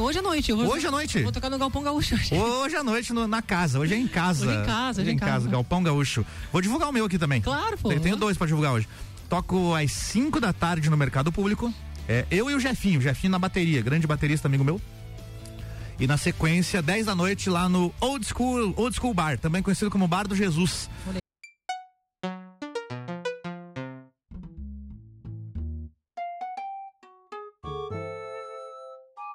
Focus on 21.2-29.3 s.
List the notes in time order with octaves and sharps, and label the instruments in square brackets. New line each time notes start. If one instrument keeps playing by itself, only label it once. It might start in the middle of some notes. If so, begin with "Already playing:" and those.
[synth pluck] D7
F#5
F#3
D4
A#4
B2
F3
B4
F3
C3
[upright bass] F#3 G#3
E3
C#2
A1
A2 E3
D#2 F4
[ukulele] F5
F#5
G5
F#4
G#4
[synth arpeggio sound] D2 D3 [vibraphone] G#4 A4 F#5 [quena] C#6 [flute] D6
[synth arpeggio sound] G2 E3 [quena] A4 [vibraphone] C5 E5 G5 [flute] E6
[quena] G#5 [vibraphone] A#5 D6